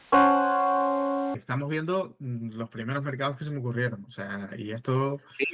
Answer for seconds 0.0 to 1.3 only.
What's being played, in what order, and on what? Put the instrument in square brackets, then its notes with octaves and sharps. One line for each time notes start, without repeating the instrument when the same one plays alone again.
[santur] C#4 C5 F#5 A5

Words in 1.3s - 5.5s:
estamos viendo mm, los primeros mercados que se me ocurrieron, o sea, y esto... Sí,